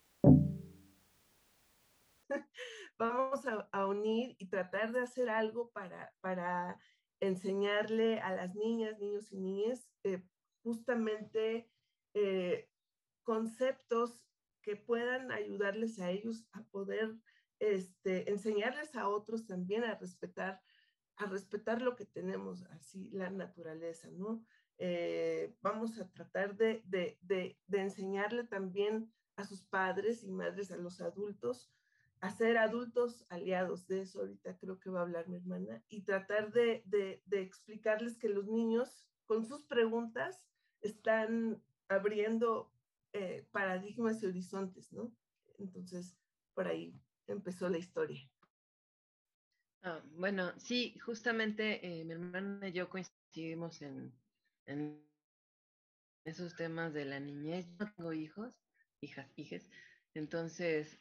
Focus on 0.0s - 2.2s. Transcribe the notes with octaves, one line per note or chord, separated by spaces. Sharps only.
F2 D3 G3